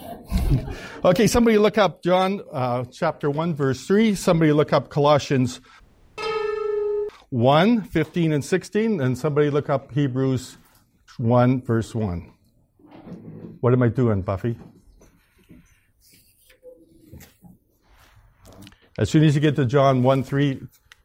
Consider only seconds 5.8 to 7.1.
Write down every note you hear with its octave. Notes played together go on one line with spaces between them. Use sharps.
G#4 A4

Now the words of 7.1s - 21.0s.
1, 15 and 16. And somebody look up Hebrews 1, verse 1. What am I doing, Buffy? As soon as you get to John 1, 3,